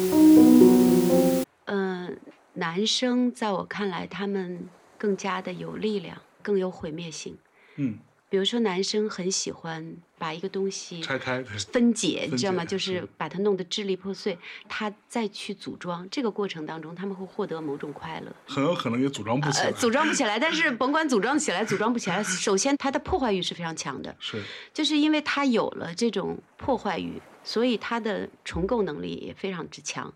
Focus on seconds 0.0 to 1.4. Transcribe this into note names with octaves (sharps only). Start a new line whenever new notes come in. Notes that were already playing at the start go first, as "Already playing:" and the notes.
Already playing: F#3
D#4
B3
F#3
F3
C4